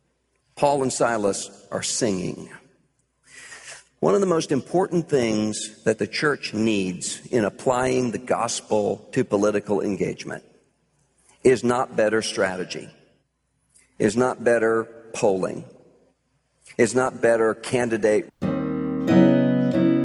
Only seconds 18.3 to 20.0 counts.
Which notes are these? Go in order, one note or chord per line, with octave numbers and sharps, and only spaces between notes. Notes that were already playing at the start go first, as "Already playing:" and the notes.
D#2 D#3 G3 C4
C#3 F#3 B3 E4 D#5
C#3 F#3 B3 E4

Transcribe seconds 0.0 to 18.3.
Paul and Silas are singing. One of the most important things that the church needs in applying the gospel to political engagement is not better strategy, is not better polling, is not better candidate